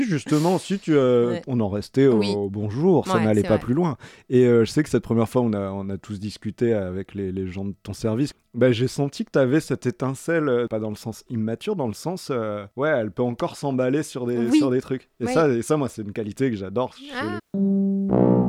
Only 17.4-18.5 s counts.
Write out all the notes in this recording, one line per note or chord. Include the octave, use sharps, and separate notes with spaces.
G3
B1